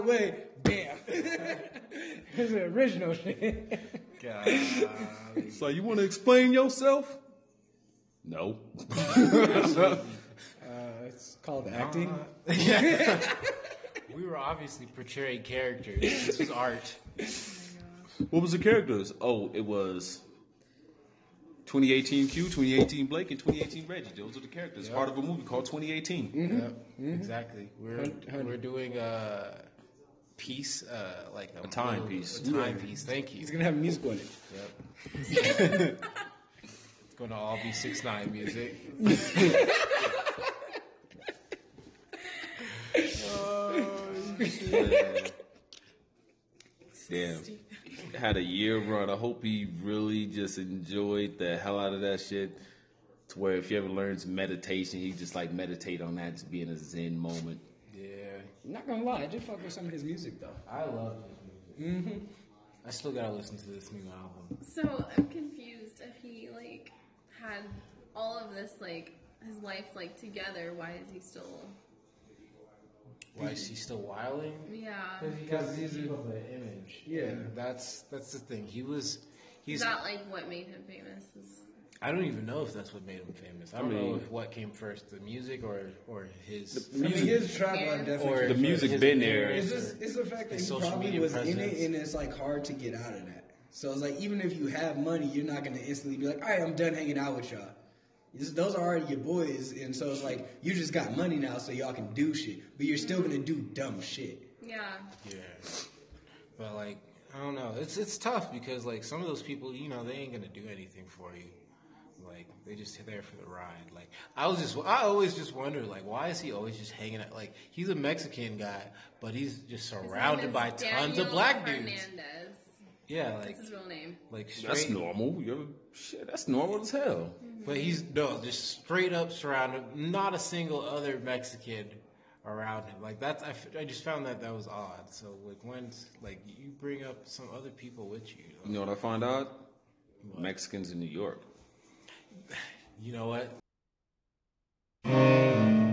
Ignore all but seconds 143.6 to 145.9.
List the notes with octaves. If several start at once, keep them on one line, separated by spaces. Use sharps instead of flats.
C3 D#3 D4
A2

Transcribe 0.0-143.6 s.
way, damn, it's the original shit. God, So you want to explain yourself? No. Uh, it's called acting. Yeah. We were obviously portraying characters. This was art. what was the characters? Oh, it was 2018 Q, 2018 Blake, and 2018 Reggie. Those are the characters. Part of a movie called 2018. Yep, exactly. We're Hun- hun- we're doing a piece, uh, like a, A time little- piece. A time piece. Thank you. He's gonna have music on it. Yep. it's gonna all be six nine music. Yeah. Damn. Had a year run. I hope he really just enjoyed the hell out of that shit. To where if he ever learns meditation, he just like meditate on that to be in a zen moment. Yeah, I'm not gonna lie, I did fuck with some of his music though. I love his music. Mm-hmm. I still gotta listen to this new album. So I'm confused if he like had all of this like his life like together. Why is he still? Why is he still wilding? Yeah. Because he's of an image. Yeah. And that's that's the thing. He was. Is He's. that like what made him famous? Is I don't even know if that's what made him famous. I don't I mean- know if what came first, the music or or his. I mean, his trap Yeah. definitely. or The music his been there. It's just it's the fact that he social probably media was in it, and it's like hard to get out of that. So it's like even if you have money, you're not gonna instantly be like, all right, I'm done hanging out with y'all. It's- Those are already your boys, and so it's like you just got money now, so y'all can do shit, but you're still gonna do dumb shit. yeah. Yeah. But like I don't know. It's it's tough because like some of those people, you know, they ain't gonna do anything for you. Like they just there for the ride. Like I was just I always just wonder like why is he always just hanging out like he's a Mexican guy, but he's just surrounded is by tons Daniel of black dudes. Hernandez. Yeah, like That's his real name. like That's normal. You ever, shit, that's normal as hell. But he's no, just straight up surrounded. Not a single other Mexican around him. Like that's I, f- I just found that that was odd. So like when like you bring up some other people with you, You know what I find out? Mexicans in New York. you know what?